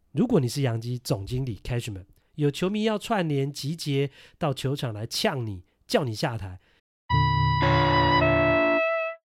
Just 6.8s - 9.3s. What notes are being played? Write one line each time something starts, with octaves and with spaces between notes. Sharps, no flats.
E2 A#2 D3 B5
D4 F4 C#5
E5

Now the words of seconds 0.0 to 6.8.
如果你是洋基总经理 Cashman，有球迷要串联集结到球场来呛你，叫你下台，